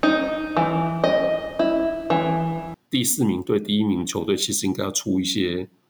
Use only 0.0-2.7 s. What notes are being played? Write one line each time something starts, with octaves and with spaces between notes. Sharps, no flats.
D#4
E3
D#5
E4
E3